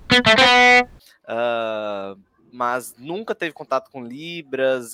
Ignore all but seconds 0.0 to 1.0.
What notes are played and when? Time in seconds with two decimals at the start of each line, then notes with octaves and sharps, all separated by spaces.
0.12 B3
0.26 A3
0.38 C4
0.41 B3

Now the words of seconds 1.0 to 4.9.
Uh, mas nunca teve contato com libras.